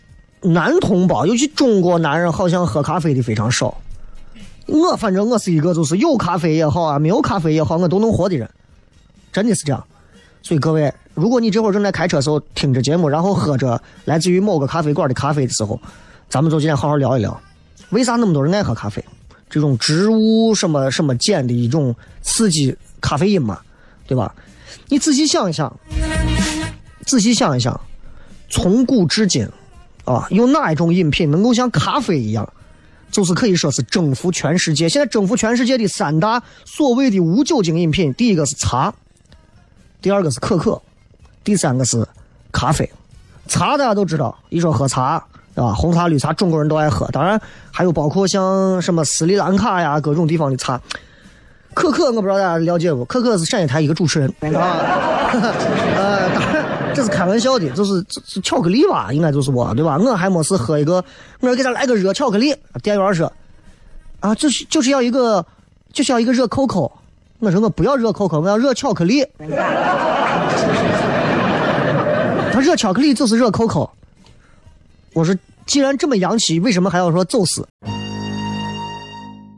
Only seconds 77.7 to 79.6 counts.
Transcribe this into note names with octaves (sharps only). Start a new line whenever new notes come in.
G#1 A#5